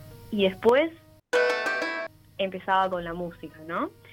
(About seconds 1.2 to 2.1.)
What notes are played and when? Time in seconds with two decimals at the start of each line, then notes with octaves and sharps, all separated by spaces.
1.33 B2 A3 B4
1.50 A4
1.66 G4
1.82 E4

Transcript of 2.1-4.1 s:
empezaba con la música, ¿no?